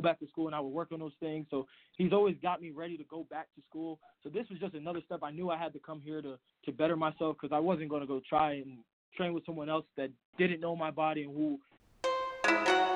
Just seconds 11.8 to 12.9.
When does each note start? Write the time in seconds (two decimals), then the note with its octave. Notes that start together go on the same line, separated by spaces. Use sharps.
12.04 C5
12.44 G#3 E4
12.66 F#3 F#4 F#5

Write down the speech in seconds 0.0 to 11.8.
back to school, and I would work on those things. So he's always got me ready to go back to school. So this was just another step. I knew I had to come here to to better myself because I wasn't to go try and train with someone else that didn't know my body and who